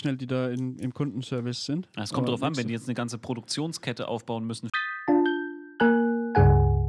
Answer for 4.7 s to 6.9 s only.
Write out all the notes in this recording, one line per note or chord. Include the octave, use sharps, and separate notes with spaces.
D#6 G6 A6 B6
D4 F4 A5
G6
A#3 A#4 G#5 F#6
C#2 G2 C#3 G#4 F#5 G#5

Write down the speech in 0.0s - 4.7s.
schnell die da in, im Kundenservice sind. Es kommt drauf an, wenn die jetzt eine ganze Produktionskette aufbauen müssen